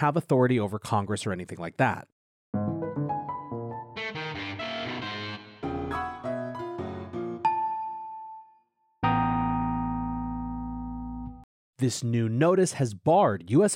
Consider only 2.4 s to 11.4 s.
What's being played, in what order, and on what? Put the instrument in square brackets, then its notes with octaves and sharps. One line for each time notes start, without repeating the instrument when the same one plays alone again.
[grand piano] G#2
E3
B4
D3
G#5
B5
A#2
A5
[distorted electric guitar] A3
D#3
G2 D4
A#3 E5
B2 D#3
G#2 C5
[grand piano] E1 C#3 F3 G5
F#5 B5 C#6 D#6 E6 G#6
B2 E5
F4 B5
F#2 A2 C#3 F#3
A#2 F3
[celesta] A5
[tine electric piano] A1 B3 G5 A#5 D#6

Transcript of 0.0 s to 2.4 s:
have authority over Congress or anything like that.